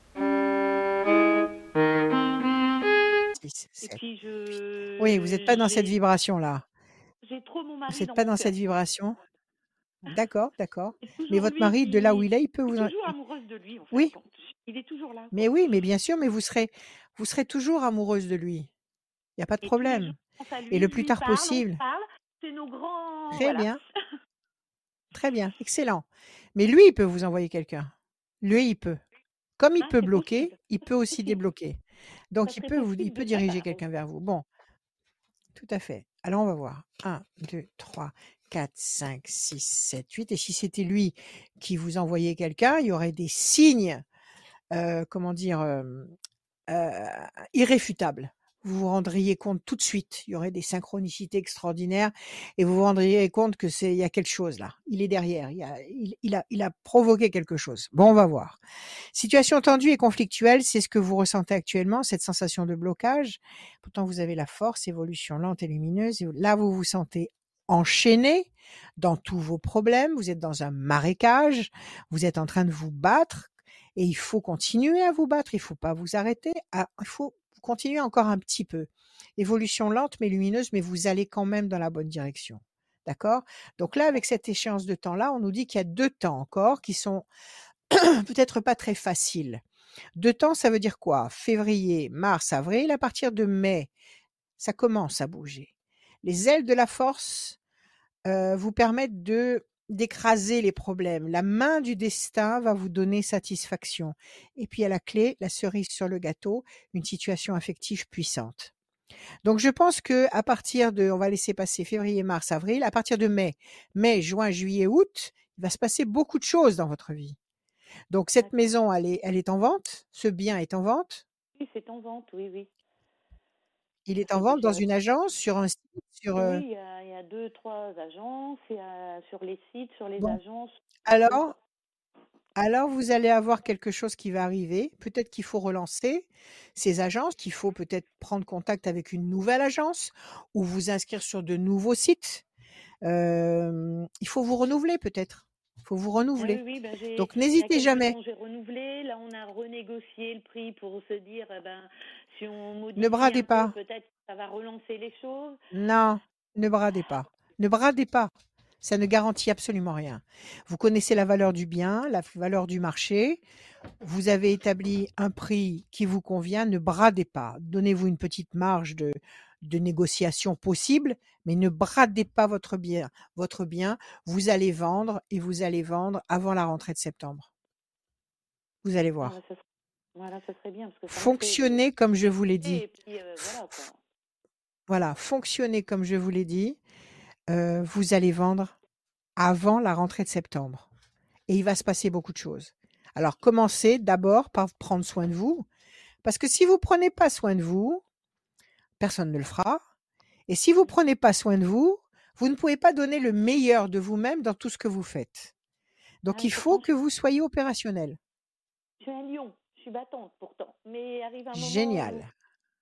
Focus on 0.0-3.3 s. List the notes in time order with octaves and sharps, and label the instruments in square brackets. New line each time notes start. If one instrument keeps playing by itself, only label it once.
[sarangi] G3 [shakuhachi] C#4
[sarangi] G#3 [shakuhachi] E4
[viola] D#3
C4
C4
G#4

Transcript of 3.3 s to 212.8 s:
Et puis je. Oui, vous n'êtes pas dans cette vibration-là. J'ai trop mon mari. Vous n'êtes pas dans cette vibration. D'accord, d'accord. Mais votre mari, de là où il est, il peut vous. Toujours amoureuse de lui. En fait, oui. Il est toujours là. Mais oui, mais bien sûr, mais vous serez, vous serez toujours amoureuse de lui. Il n'y a pas de problème. Et le plus tard possible. C'est nos grands. Très bien. Très bien, excellent. Mais lui, il peut vous envoyer quelqu'un. Lui, il peut. Comme il ah, peut bloquer, il peut aussi débloquer. Donc, il peut vous, il peut diriger quelqu'un vers vous. Bon, tout à fait. Alors on va voir. 1, 2, 3, 4, 5, 6, 7, 8. Et si c'était lui qui vous envoyait quelqu'un, il y aurait des signes, euh, comment dire, euh, euh, irréfutables vous vous rendriez compte tout de suite. Il y aurait des synchronicités extraordinaires et vous vous rendriez compte que c'est il y a quelque chose là. Il est derrière. Il, a, il, a, il a provoqué quelque chose. Bon, on va voir. Situation tendue et conflictuelle, c'est ce que vous ressentez actuellement, cette sensation de blocage. Pourtant, vous avez la force, évolution lente et lumineuse. là, vous vous sentez enchaîné dans tous vos problèmes. Vous êtes dans un marécage. Vous êtes en train de vous battre. Et il faut continuer à vous battre, il faut pas vous arrêter, il faut continuez encore un petit peu. Évolution lente mais lumineuse, mais vous allez quand même dans la bonne direction. D'accord? Donc là, avec cette échéance de temps-là, on nous dit qu'il y a deux temps encore qui sont peut-être pas très faciles. Deux temps, ça veut dire quoi? Février, mars, avril. À partir de mai, ça commence à bouger. Les ailes de la force euh, vous permettent de d'écraser les problèmes. La main du destin va vous donner satisfaction. Et puis à la clé, la cerise sur le gâteau, une situation affective puissante. Donc je pense que à partir de, on va laisser passer février, mars, avril, à partir de mai, mai, juin, juillet, août, il va se passer beaucoup de choses dans votre vie. Donc cette maison, elle est, elle est en vente? Ce bien est en vente? Oui, c'est en vente, oui, oui. Il est en vente dans une agence, sur un site, sur. Oui, il y, a, il y a deux, trois agences, il y a sur les sites, sur les agences. Alors, alors vous allez avoir quelque chose qui va arriver. Peut-être qu'il faut relancer ces agences, qu'il faut peut-être prendre contact avec une nouvelle agence ou vous inscrire sur de nouveaux sites. Euh, il faut vous renouveler peut-être. Il faut vous renouveler. Oui, oui, ben Donc n'hésitez jamais. J'ai renouvelé. Là, on a renégocié le prix pour se dire, eh ben, si on modifie ne bradez pas. Peut-être ça va relancer les choses. Non, ne bradez pas. Ne bradez pas. Ça ne garantit absolument rien. Vous connaissez la valeur du bien, la valeur du marché. Vous avez établi un prix qui vous convient. Ne bradez pas. Donnez-vous une petite marge de, de négociation possible, mais ne bradez pas votre bien. Votre bien, vous allez vendre et vous allez vendre avant la rentrée de septembre. Vous allez voir. Voilà, ça serait bien. fonctionnez comme je vous l'ai dit. Euh, voilà, fonctionnez comme je vous l'ai dit. Euh, vous allez vendre avant la rentrée de septembre. Et il va se passer beaucoup de choses. Alors commencez d'abord par prendre soin de vous. Parce que si vous prenez pas soin de vous, personne ne le fera. Et si vous prenez pas soin de vous, vous ne pouvez pas donner le meilleur de vous-même dans tout ce que vous faites. Donc ah, il faut que vous soyez opérationnel. Je suis à Lyon, je suis battante pourtant, mais arrive un moment Génial.